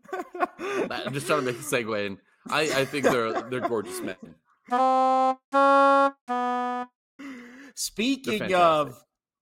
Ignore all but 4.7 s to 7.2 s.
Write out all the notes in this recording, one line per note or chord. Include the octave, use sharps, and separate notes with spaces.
B3
C4
C#4
B3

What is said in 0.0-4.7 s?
I'm just trying to make a segue and I, I think they're they're gorgeous men.